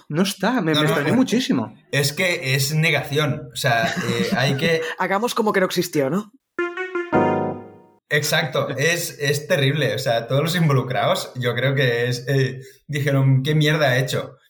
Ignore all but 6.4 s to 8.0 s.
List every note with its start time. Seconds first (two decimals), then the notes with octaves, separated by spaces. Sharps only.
6.59 F4
6.77 F#4
6.95 F4
7.13 G#2 D#3 F#3 B3 D#4 F4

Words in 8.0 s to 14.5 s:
Exacto, es, es terrible. O sea, todos los involucrados yo creo que es... eh, dijeron, ¿qué mierda ha hecho?